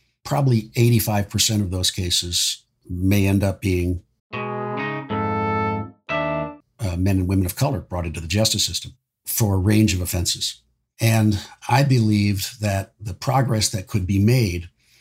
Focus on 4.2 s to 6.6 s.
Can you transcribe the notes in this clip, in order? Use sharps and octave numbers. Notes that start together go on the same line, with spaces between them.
B2 G#3
C#3 D#4
F2 G#2 A4
D#2 D4 E5